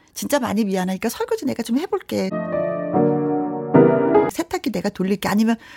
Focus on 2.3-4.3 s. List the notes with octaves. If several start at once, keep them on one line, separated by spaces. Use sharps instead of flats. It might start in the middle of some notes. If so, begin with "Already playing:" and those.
Already playing: F3 A3 D4 D#5
D5
D3 F#3 A#3
C#3 E3 G3 B3 A#4
G#4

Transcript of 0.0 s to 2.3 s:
진짜 많이 미안하니까 설거지 내가 좀 해볼게.